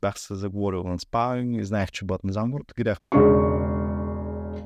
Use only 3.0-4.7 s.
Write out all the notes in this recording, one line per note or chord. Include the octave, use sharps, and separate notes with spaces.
E1 C#3 G#3 D4 G#4 C#6